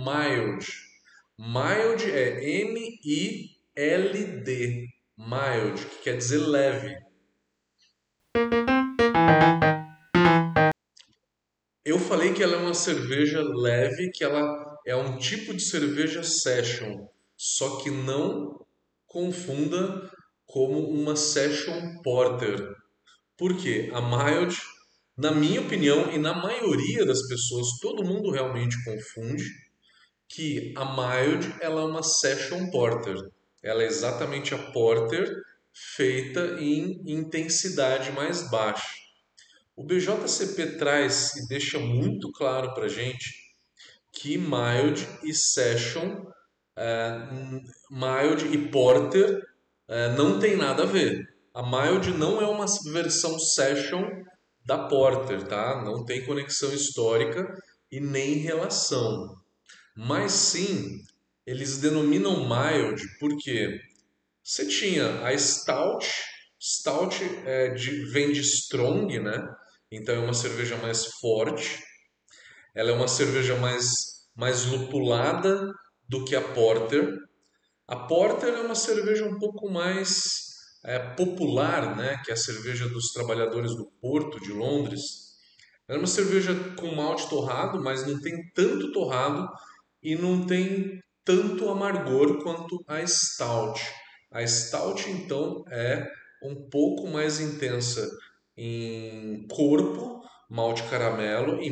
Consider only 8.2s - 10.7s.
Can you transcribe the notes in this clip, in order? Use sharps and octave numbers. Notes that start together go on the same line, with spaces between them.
A#3
A#3
C4
A#3
E3
D#3
E3
D#3
F3
E3
D#3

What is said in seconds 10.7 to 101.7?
Eu falei que ela é uma cerveja leve, que ela é um tipo de cerveja session só que não confunda como uma session porter. Porque a mild, na minha opinião e na maioria das pessoas, todo mundo realmente confunde que a mild ela é uma session porter. Ela é exatamente a porter feita em intensidade mais baixa. O BJCP traz e deixa muito claro para gente que mild e session uh, mild e porter uh, não tem nada a ver. A mild não é uma versão session da porter, tá? Não tem conexão histórica e nem relação. Mas sim, eles denominam mild porque você tinha a stout, stout é de, vem de strong, né? Então é uma cerveja mais forte. Ela é uma cerveja mais, mais lupulada, do que a Porter. A Porter é uma cerveja um pouco mais é, popular, né, que é a cerveja dos trabalhadores do Porto de Londres. É uma cerveja com malte torrado, mas não tem tanto torrado e não tem tanto amargor quanto a Stout. A Stout, então, é um pouco mais intensa em corpo, malte caramelo, em